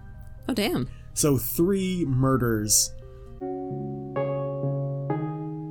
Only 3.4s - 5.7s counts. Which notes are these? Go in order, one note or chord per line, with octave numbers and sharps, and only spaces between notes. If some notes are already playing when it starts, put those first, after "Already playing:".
Already playing: C#2 C#4 F#4
C#2
C#3 G#4 C#5
C#3
D#3 D#4 G#4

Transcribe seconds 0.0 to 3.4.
Oh, damn. So three murders